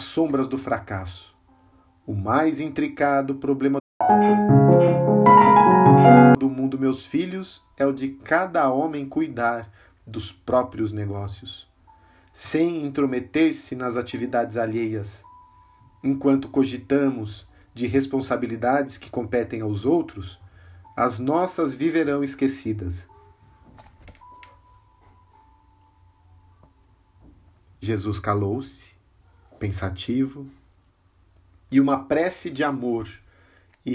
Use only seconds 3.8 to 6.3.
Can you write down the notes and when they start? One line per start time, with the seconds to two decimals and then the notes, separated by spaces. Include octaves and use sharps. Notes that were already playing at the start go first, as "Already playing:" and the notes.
4.01 F#5
4.09 G#3 G#5
4.29 G#3
4.49 C#3
4.68 F3
4.87 F3
5.07 G#3
5.26 A#3 B5
5.37 A#5
5.41 B5
5.46 A#3
5.56 G#5
5.66 F#3 A#5
5.86 C#3 G#5
6.04 B3 F5
6.17 G#5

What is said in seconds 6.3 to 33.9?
do mundo, meus filhos, é o de cada homem cuidar dos próprios negócios, sem intrometer-se nas atividades alheias. Enquanto cogitamos de responsabilidades que competem aos outros, as nossas viverão esquecidas. Jesus calou-se, pensativo, e uma prece de amor e